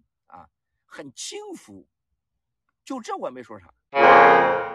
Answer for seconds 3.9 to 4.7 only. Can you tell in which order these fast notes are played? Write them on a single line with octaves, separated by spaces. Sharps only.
C#3 A#2 F2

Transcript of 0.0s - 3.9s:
啊，很轻浮。就这我没说啥，